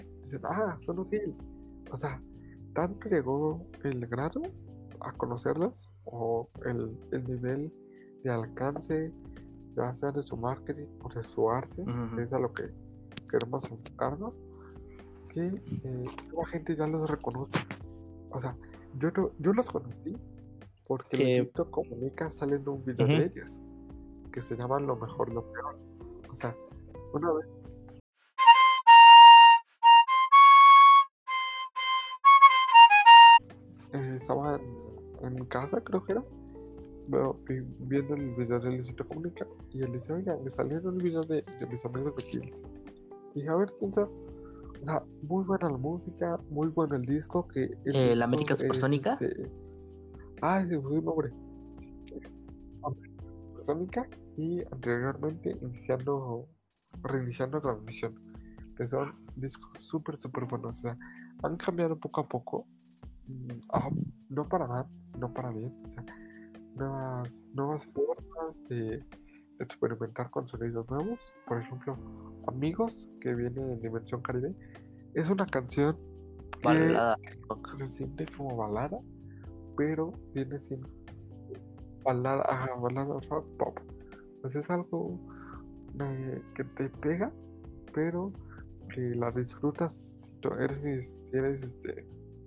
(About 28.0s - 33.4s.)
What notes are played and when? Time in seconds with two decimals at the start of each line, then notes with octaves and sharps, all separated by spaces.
28.38 C6
28.46 A#5
28.53 C6
28.86 A#5
29.83 A#5
30.07 C6
30.31 C#6
31.28 C6
31.76 C6
32.24 C#6
32.40 C#6
32.49 C6
32.67 C6
32.73 A#5
32.89 G#5
33.05 A#5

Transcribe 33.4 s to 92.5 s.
eh, estaba en, en casa, creo que era veo, viendo el video de Luisito Comunica y él dice, oiga, me salieron el video de, de mis amigos de Kills. Y dije, a ver, quién sabe. O sea, muy buena la música, muy bueno el disco. que eh, ¿La América Supersónica? Este... Ay, se fue el nombre. Supersónica y anteriormente iniciando, reiniciando transmisión. Que son discos súper, súper buenos. O sea, han cambiado poco a poco. Mm, ah, no para mal, sino para bien. O sea, nuevas, nuevas formas de experimentar con sonidos nuevos. Por ejemplo, Amigos, que viene en Dimensión Caribe, es una canción Balada. se siente como balada, pero viene siendo balada, ajá, balada pop. Pues es algo eh, que te pega, pero que la disfrutas si eres, si eres este